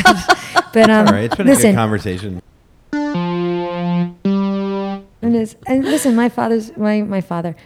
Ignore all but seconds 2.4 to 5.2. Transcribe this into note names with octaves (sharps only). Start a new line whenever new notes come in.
D4
F3
G3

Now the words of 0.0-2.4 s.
but um, All right. It's been a listen, good conversation.